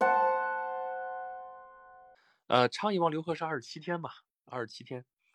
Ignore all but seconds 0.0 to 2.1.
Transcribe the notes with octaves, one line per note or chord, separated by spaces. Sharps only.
C5 F#5 A5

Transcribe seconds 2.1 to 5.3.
呃，昌邑王刘贺是二十七天吧？二十七天，